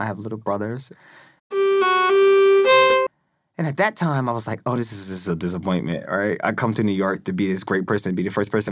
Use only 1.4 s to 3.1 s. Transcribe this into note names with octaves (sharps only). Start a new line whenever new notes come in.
G4
F#4
G4
C5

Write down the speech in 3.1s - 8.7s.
And at that time, I was like, oh, this is, this is a disappointment, right? I come to New York to be this great person, to be the first person